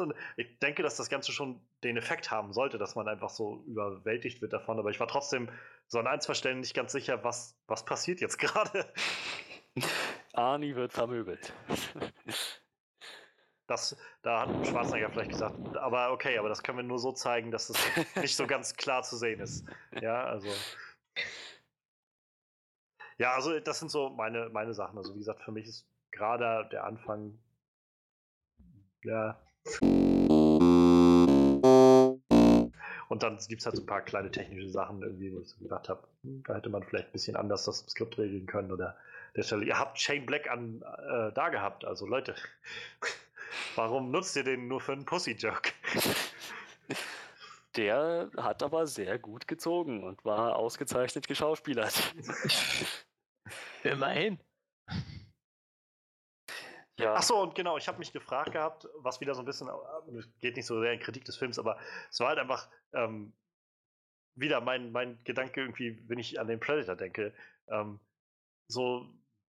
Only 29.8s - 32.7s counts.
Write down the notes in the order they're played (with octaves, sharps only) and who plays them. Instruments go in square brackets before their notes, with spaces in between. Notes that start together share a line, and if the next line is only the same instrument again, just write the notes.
[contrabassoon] F#1
D#2
F2
C#2
C3
A#1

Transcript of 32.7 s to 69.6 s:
Und dann gibt es halt so ein paar kleine technische Sachen irgendwie, wo ich so gedacht habe, hm, da hätte man vielleicht ein bisschen anders das Skript regeln können oder der Stelle. Ihr habt Shane Black an, äh, da gehabt, also Leute. Warum nutzt ihr den nur für einen Pussy-Joke? Der hat aber sehr gut gezogen und war ausgezeichnet geschauspielert. Immerhin. Ja, Ach so, und genau, ich habe mich gefragt gehabt, was wieder so ein bisschen, äh, geht nicht so sehr in Kritik des Films, aber es war halt einfach ähm, wieder mein, mein Gedanke irgendwie, wenn ich an den Predator denke, ähm, so,